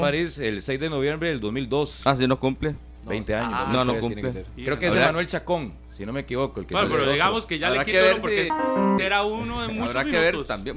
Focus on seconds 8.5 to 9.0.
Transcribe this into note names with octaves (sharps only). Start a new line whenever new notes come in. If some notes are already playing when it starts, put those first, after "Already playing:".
Already playing: D#4 A#5
C4
G3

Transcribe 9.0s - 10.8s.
será uno de muchos Habrá que ver minutos. también.